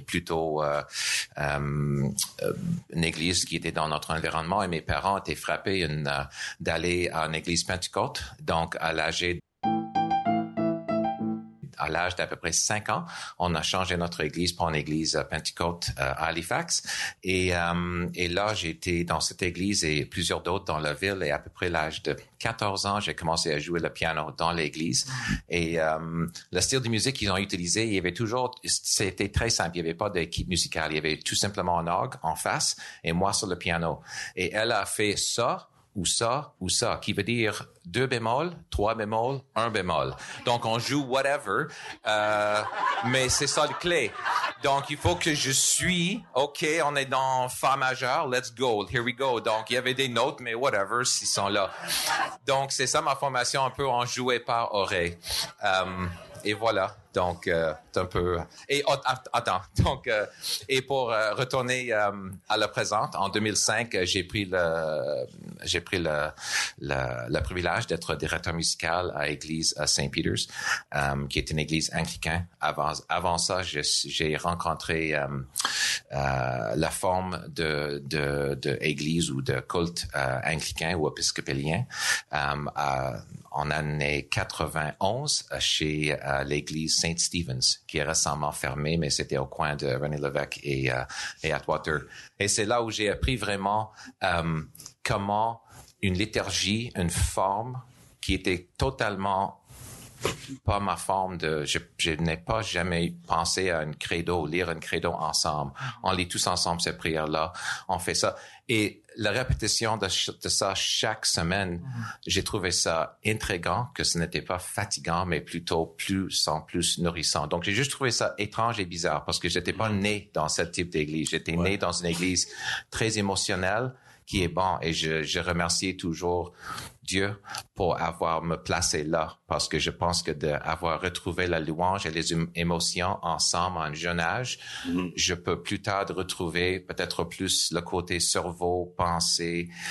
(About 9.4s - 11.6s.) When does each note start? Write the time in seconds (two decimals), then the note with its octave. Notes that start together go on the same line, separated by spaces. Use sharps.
9.63 A2 E3 G5
9.95 A2 E3 G5
10.11 G5
10.25 A2 E3 F5
10.57 A2 E3 E5
10.88 A2 E3 E5
11.04 G5
11.19 A2 E3